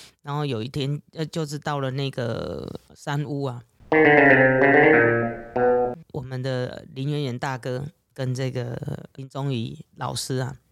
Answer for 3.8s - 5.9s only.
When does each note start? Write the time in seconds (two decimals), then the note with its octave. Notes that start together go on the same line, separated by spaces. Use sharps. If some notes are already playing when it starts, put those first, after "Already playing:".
3.92 D#3
4.05 D3
4.17 C#3
4.30 C3
4.62 C#3
4.74 D3
4.83 D#3
4.93 A#2
5.56 B2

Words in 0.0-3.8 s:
然后有一天，呃，就是到了那个山屋啊，